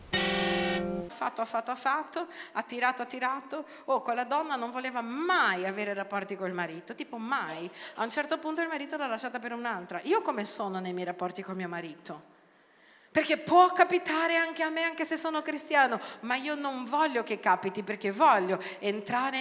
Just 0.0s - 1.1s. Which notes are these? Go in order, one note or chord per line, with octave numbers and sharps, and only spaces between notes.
F3 G3 F#4 G4